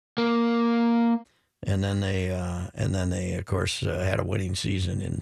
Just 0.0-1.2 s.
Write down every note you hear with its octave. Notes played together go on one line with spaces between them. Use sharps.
A#3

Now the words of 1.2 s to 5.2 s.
And then they, uh, and then they, of course, uh, had a winning season in